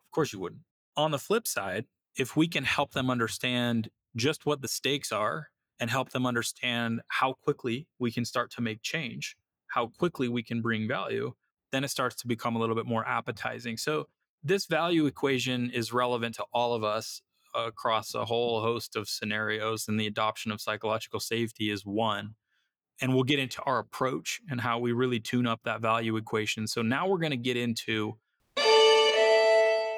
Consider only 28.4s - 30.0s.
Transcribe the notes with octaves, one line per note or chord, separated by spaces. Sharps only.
A4 D5
A4 E5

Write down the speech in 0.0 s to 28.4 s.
Of course you wouldn't. On the flip side, if we can help them understand just what the stakes are and help them understand how quickly we can start to make change, how quickly we can bring value, then it starts to become a little bit more appetizing. So, this value equation is relevant to all of us across a whole host of scenarios, and the adoption of psychological safety is one. And we'll get into our approach and how we really tune up that value equation. So, now we're going to get into